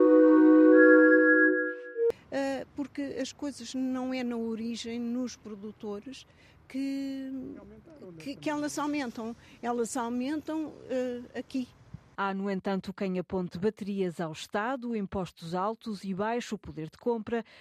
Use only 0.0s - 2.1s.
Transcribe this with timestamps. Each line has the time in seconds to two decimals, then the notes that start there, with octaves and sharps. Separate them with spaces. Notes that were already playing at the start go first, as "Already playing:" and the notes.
Already playing: D#4 F#4 B4
0.72 F6 G#6
1.95 A#4